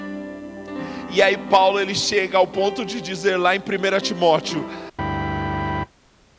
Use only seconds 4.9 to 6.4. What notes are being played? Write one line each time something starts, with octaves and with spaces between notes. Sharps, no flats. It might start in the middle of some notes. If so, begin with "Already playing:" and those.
D2 G2 E4 G5 B5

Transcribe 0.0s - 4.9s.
E aí Paulo ele chega ao ponto de dizer lá em 1 Timóteo: